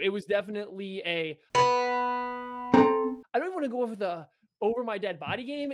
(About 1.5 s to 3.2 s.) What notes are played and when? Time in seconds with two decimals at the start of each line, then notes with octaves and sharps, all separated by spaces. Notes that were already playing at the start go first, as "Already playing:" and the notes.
1.55 B3
2.74 C4 A4 A#5